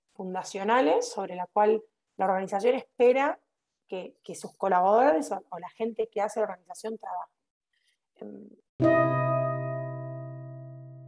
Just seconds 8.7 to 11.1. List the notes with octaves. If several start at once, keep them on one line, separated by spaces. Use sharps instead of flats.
C3 E4 D#5